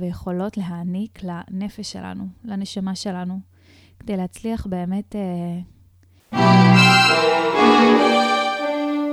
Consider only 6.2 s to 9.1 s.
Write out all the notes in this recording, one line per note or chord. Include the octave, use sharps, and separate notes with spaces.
B2 F#3 E4 G4
G5 C6 E6 F6
E3 A#4
E3 A#3 D4 F#4 G#4
D5 G5
D4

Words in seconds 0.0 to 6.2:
ויכולות להעניק לנפש שלנו, לנשמה שלנו, כדי להצליח באמת אה,